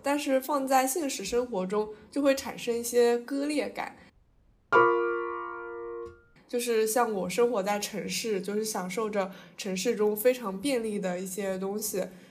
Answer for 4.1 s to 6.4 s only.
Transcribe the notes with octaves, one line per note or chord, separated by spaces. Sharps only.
F4 A#4 B5 C#6 D6 F6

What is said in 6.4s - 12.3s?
就是像我生活在城市，就是享受着城市中非常便利的一些东西，